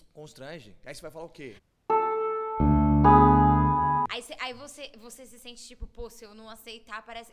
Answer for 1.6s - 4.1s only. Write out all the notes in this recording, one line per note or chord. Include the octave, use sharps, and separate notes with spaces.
A4
D2
B3 G#4